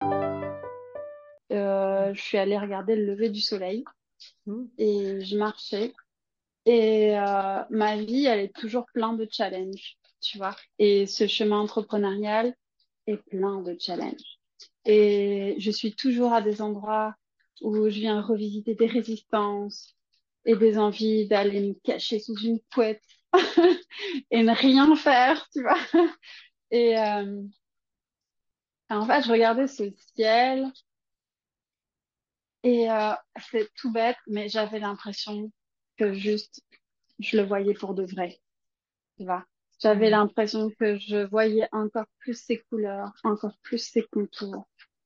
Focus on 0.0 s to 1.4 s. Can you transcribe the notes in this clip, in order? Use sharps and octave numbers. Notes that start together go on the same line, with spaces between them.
G2 D3 G3 G5
D5
E5
D5
B4
D5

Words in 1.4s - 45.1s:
Euh, je suis allée regarder le lever du soleil Mm. et je marchais et euh, ma vie elle est toujours plein de challenges, tu vois. Et ce chemin entrepreneurial est plein de challenges. Et je suis toujours à des endroits où je viens revisiter des résistances et des envies d'aller me cacher sous une couette et ne rien faire, tu vois. Et euh, en fait, je regardais ce ciel et euh, c'est tout bête, mais j'avais l'impression que juste je le voyais pour de vrai, tu vois. J'avais Ouais. l'impression que je voyais encore plus ses couleurs, encore plus ses contours,